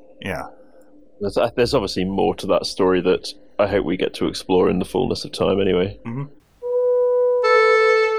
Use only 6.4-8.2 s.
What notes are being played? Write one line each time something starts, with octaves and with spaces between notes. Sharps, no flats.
B4
A4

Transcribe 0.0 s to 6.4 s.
yeah, there's, uh, there's obviously more to that story that I hope we get to explore in the fullness of time. Anyway.